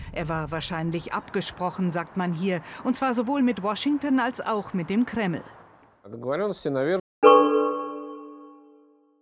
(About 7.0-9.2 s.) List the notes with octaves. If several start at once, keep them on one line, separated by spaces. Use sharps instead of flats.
D4 A4 B4 D5 C6 C#6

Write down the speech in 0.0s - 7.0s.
Er war wahrscheinlich abgesprochen, sagt man hier, und zwar sowohl mit Washington als auch mit dem Kreml.